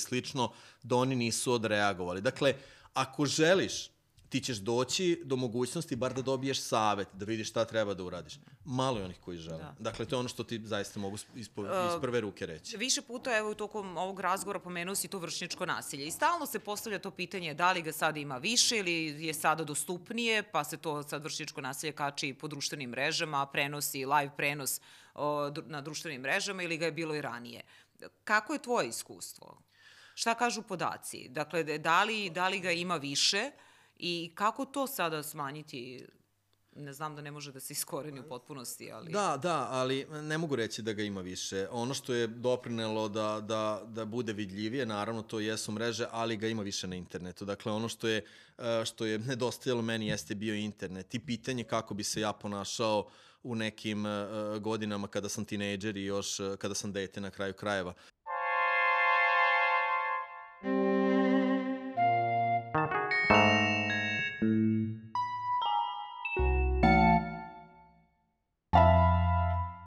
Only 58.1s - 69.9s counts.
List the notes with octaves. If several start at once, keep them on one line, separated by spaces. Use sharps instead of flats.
C5 C#5 F5 G#5 A5 C6
G3 C4
A#2 F5
D#3 A5
F#4 G#4
A#6 C#7
G#2 A3 B4 E7 F7
G#6
A2
B5
G#5 A#5
E7
C2 F#4
E3 A3 F5 A5 C#7
F2 E5 F5 A5 B5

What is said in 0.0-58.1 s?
slično, da oni nisu odreagovali. Dakle, ako želiš ti ćeš doći do mogućnosti bar da dobiješ savet, da vidiš šta treba da uradiš. Malo je onih koji žele. Da. Dakle, to je ono što ti zaista mogu iz, iz prve ruke reći. Više puta, evo, tokom ovog razgovora pomenuo si to vršničko nasilje i stalno se postavlja to pitanje da li ga sada ima više ili je sada dostupnije, pa se to sad vršničko nasilje kači po društvenim mrežama, prenosi live prenos o, na društvenim mrežama ili ga je bilo i ranije. Kako je tvoje iskustvo? Šta kažu podaci? Dakle, da li, da li ga ima više? I kako to sada smanjiti ne znam da ne može da se iskoreni u potpunosti, ali... Da, da, ali ne mogu reći da ga ima više. Ono što je doprinelo da, da, da bude vidljivije, naravno to jesu mreže, ali ga ima više na internetu. Dakle, ono što je, e, što je nedostajalo meni jeste bio internet i pitanje kako bi se ja ponašao u nekim uh, godinama kada sam tinejdžer i još uh, kada sam dete na kraju krajeva.